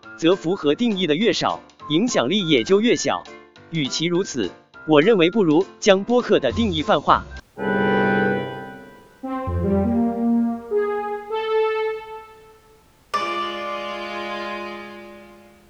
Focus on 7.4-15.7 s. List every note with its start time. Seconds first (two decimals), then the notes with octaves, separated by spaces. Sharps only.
7.58 G1 C2 C#3 A4 B4 G5
9.23 C4
9.47 F2
9.63 G3
9.84 A#3
10.71 G#4
11.30 A4
13.14 G#3 F4 D5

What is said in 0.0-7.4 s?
则符合定义的越少，影响力也就越小。与其如此，我认为不如将播客的定义泛化，